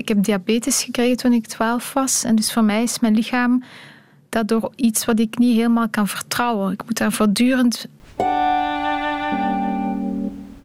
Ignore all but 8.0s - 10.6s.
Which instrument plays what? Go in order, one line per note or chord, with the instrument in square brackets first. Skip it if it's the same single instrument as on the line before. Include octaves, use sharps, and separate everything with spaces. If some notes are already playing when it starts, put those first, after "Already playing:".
[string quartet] D4 [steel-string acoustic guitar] F#5 [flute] G5
[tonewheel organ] G3 A#3 C#4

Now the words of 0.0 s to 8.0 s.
Ik heb diabetes gekregen toen ik 12 was. En dus voor mij is mijn lichaam daardoor iets wat ik niet helemaal kan vertrouwen. Ik moet daar voortdurend...